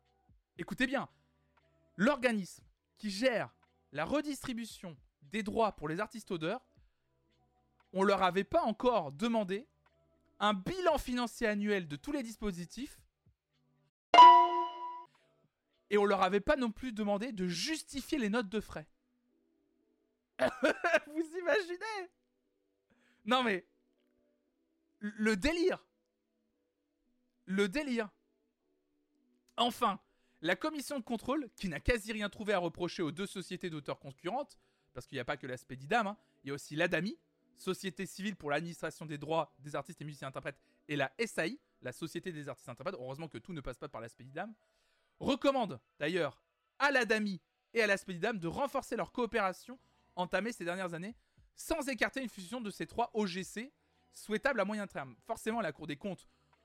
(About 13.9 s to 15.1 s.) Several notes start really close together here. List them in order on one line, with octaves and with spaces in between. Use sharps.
F5 B5 F4